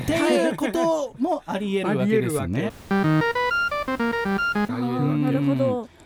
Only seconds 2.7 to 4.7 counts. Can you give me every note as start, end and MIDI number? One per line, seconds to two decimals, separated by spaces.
2.91 3.03 55
3.04 3.20 51
3.21 3.31 70
3.35 3.49 71
3.51 3.68 89
3.71 3.83 74
3.88 3.95 60
3.99 4.11 58
4.13 4.24 70
4.25 4.37 55
4.38 4.52 89
4.55 4.65 56